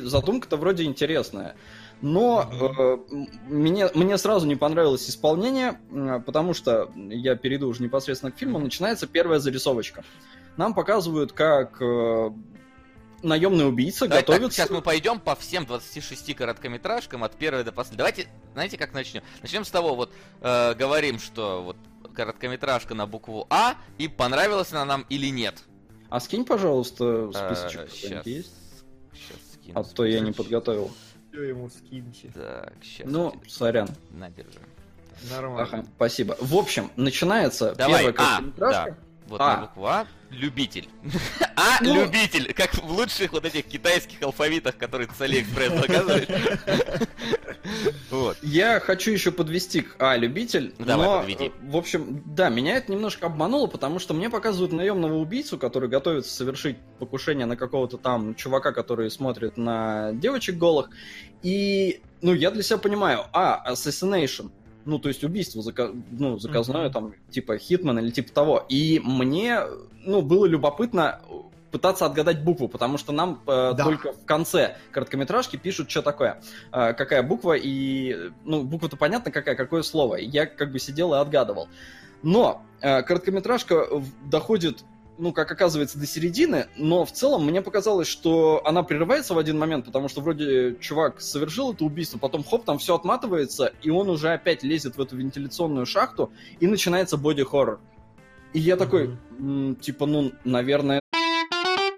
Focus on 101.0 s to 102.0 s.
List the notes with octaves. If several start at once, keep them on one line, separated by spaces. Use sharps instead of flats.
E4
F4
F#4
G4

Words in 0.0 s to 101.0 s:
задумка-то вроде интересная. Но э, мне, мне сразу не понравилось исполнение, м, потому что, я перейду уже непосредственно к фильму, начинается первая зарисовочка. Нам показывают, как э, наемный убийца Давай так, готовится... сейчас мы пойдем по всем 26 короткометражкам от первой до последней. Давайте, знаете, как начнем? Начнем с того, вот э, говорим, что вот короткометражка на букву А, и понравилась она нам или нет. А скинь, пожалуйста, Э, списочек. какой-нибудь есть? Сейчас скину. А то я не подготовил. Все ему скиньте. Так, сейчас. Ну, сорян. На, держи. Нормально. Ага, спасибо. В общем, начинается Давай, первая А, короткометражка. Вот А. на букву А. Любитель. А, Ну. любитель. Как в лучших вот этих китайских алфавитах, которые ты с Алиэкспресс заказываешь. Вот. Я хочу еще подвести к А, любитель. Давай, но, подведи. э, В общем, да, меня это немножко обмануло, потому что мне показывают наемного убийцу, который готовится совершить покушение на какого-то там чувака, который смотрит на девочек голых. И, ну, я для себя понимаю, а, assassination. Ну, то есть убийство зака- ну, заказное, Мгм. там, типа Хитман или типа того. И мне, ну, было любопытно пытаться отгадать букву, потому что нам э, Да. только в конце короткометражки пишут, что такое, э, какая буква, и, ну, буква-то понятно какая, какое слово. Я как бы сидел и отгадывал. Но э, короткометражка доходит, ну, как оказывается, до середины, но в целом мне показалось, что она прерывается в один момент, потому что вроде чувак совершил это убийство, потом хоп, там все отматывается, и он уже опять лезет в эту вентиляционную шахту, и начинается боди-хоррор. И я такой, м, типа, ну, наверное,